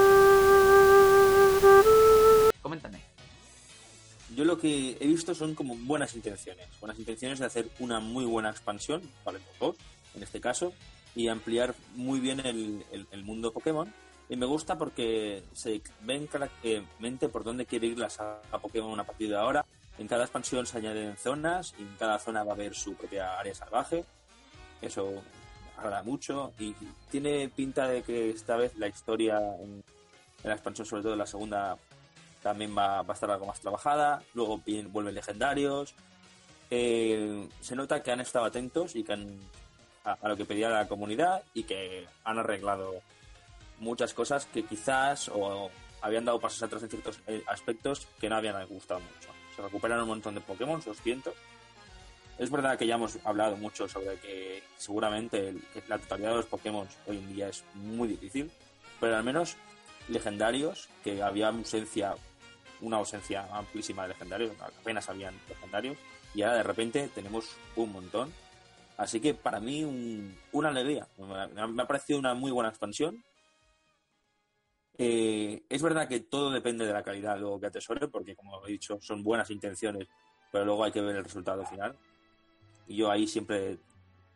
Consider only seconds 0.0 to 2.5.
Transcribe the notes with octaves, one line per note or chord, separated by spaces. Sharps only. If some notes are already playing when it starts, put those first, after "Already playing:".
Already playing: G4
G4
A4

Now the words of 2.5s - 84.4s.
Coméntame. Yo lo que he visto son como buenas intenciones, buenas intenciones de hacer una muy buena expansión, para el dos, en este caso, y ampliar muy bien el, el mundo Pokémon y me gusta porque se ven claramente por dónde quiere ir la saga Pokémon a partir de ahora. En cada expansión se añaden zonas y en cada zona va a haber su propia área salvaje. Eso agrada mucho y tiene pinta de que esta vez la historia en, la expansión, sobre todo en la segunda, también va, a estar algo más trabajada. Luego vuelven legendarios. Eh, se nota que han estado atentos y que han, a, lo que pedía la comunidad y que han arreglado muchas cosas que quizás o habían dado pasos atrás en ciertos eh, aspectos que no habían gustado mucho. Se recuperan un montón de Pokémon, 200. Es verdad que ya hemos hablado mucho sobre que seguramente la totalidad de los Pokémon hoy en día es muy difícil, pero al menos legendarios, que había ausencia, una ausencia amplísima de legendarios, apenas habían legendarios, y ahora de repente tenemos un montón. Así que para mí una alegría. Me ha parecido una muy buena expansión eh, es verdad que todo depende de la calidad luego que atesore, porque como he dicho, son buenas intenciones, pero luego hay que ver el resultado final. Y yo ahí siempre